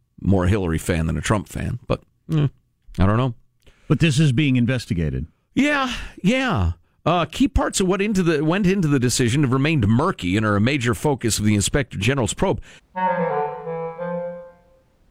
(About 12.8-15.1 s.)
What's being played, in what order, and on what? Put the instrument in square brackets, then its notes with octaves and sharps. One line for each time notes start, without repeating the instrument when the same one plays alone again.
[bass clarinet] F#3
F3
E3
D3
E3
F3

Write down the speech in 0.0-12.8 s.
more a Hillary fan than a Trump fan. But mm, I don't know. But this is being investigated. Yeah, yeah. Uh, key parts of what into the went into the decision have remained murky and are a major focus of the inspector general's probe.